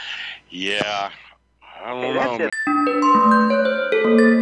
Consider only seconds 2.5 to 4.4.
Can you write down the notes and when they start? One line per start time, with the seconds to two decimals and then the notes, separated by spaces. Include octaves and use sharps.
2.53 A6
2.67 D4
2.87 B4
3.02 C6
3.15 A3
3.31 G6
3.50 C#5
3.65 C5
3.92 A4
4.05 A#3
4.19 A6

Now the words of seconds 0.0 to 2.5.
Yeah. I don't Hey, know, that's it.